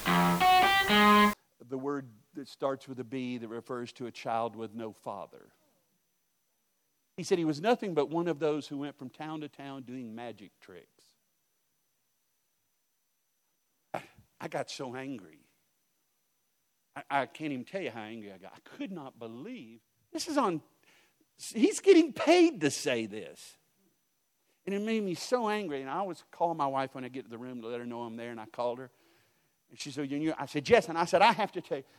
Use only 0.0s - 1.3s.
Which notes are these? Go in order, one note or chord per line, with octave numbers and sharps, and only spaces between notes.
F2
F#4
G4
G#3